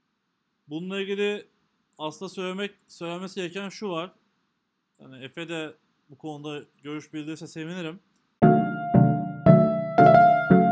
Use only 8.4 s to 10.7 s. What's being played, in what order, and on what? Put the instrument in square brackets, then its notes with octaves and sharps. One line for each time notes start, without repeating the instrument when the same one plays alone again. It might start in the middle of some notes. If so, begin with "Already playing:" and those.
[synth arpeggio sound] C3 D#3 F#3 A3 D4 [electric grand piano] F5
[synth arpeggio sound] C3 D#3 F#3 A3 D4
[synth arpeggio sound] C3 D#3 F#3 A3 D4 [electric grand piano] E5
[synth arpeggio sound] C3 D#3 F#3 A3 D4 [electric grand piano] F5
[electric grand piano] E5
F5
[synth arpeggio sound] C#3 F#3 A3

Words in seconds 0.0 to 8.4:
Bununla ilgili aslında söylemek söylenmesi gereken şu var. Yani Efe de bu konuda görüş bildirirse sevinirim.